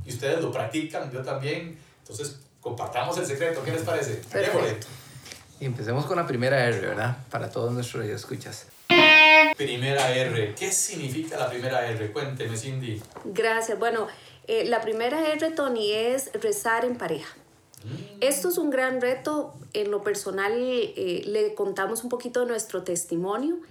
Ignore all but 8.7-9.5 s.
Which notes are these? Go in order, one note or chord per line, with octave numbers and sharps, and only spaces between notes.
F4
D#4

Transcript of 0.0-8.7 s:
Y ustedes lo practican, yo también. Entonces, compartamos el secreto. ¿Qué les parece? Y empecemos con la primera R, ¿verdad? Para todos nuestros escuchas.